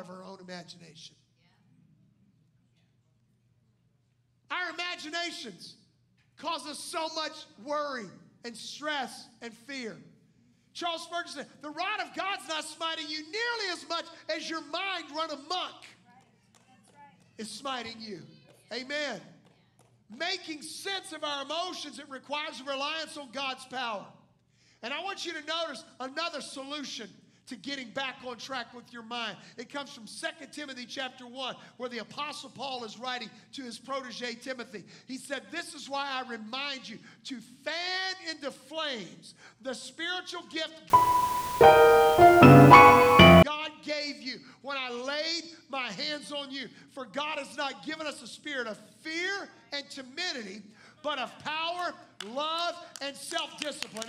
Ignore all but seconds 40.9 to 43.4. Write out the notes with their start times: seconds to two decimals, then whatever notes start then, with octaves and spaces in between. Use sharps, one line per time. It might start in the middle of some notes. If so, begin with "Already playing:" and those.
40.93 B5
41.61 A#4 D#5 G5
42.18 F4 F5
42.41 G2 C#3 B3 E6 E7
42.70 B4 G#5 B5 C#6 C#7 D#7
43.19 F2 E5 D7 F#7